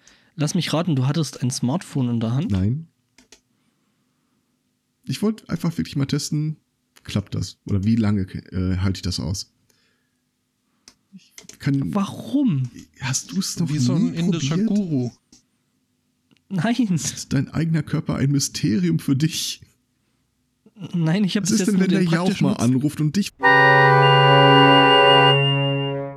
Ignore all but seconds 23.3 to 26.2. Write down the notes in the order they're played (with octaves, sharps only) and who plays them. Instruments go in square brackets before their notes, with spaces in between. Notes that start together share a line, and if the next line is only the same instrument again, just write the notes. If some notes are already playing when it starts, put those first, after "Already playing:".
[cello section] C#3 [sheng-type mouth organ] G4 B4 [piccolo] A#5
[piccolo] F7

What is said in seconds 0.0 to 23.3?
Lass mich raten, du hattest ein Smartphone in der Hand? Nein. Ich wollte einfach wirklich mal testen, klappt das? Oder wie lange äh, halte ich das aus? Ich kann, Warum? hast du es noch Wie so ein nie indischer probiert? Guru. Nein, Ist dein eigener Körper ein Mysterium für dich? Nein, ich habe Was ist jetzt denn, nur wenn der Jauch mal anruft und dich